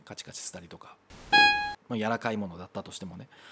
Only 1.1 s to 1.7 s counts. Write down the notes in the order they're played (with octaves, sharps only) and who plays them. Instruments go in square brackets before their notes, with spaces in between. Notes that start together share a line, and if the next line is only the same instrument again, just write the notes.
[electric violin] G#5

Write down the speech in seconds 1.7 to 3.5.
まあ、柔らかいものだったとしてもね。